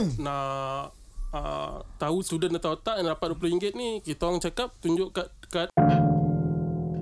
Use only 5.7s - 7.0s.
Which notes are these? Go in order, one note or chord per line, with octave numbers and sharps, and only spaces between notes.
E1 D2 D3 F5